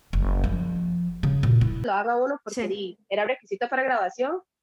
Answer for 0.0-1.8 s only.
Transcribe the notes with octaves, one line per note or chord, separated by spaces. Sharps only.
F#1
F3
C#3
A#2
E4